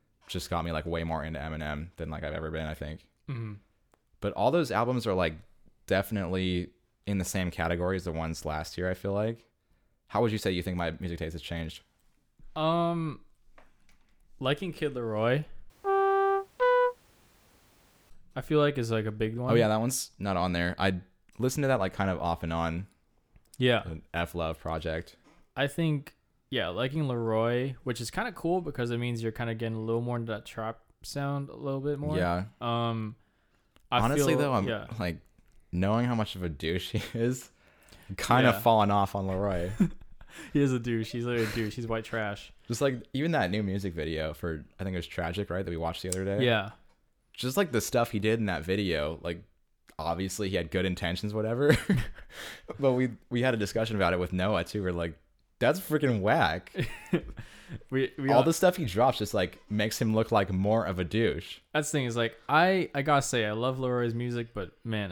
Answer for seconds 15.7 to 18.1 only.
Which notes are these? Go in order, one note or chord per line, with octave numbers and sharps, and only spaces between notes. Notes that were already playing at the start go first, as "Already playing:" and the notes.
G4
B4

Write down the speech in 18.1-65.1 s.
I feel like is like a big one. Oh yeah, that one's not on there. I listened to that like kind of off and on. yeah. F Love project. I think yeah, liking LAROI, which is kind of cool because it means you're kind of getting a little more into that trap sound a little bit more. Yeah. Um, I Honestly feel- though, I'm yeah. like knowing how much of a douche he is, kind Yeah. of falling off on LAROI. he is a douche. He's literally a douche. He's white trash. Just like even that new music video for I think it was Tragic, right? That we watched the other day. Yeah. Just like the stuff he did in that video, like obviously he had good intentions, whatever. but we we had a discussion about it with Noah too. We're like, that's freaking whack. We we All all the stuff he drops just like makes him look like more of a douche. That's the thing is like I I gotta say I love LAROI's music, but man,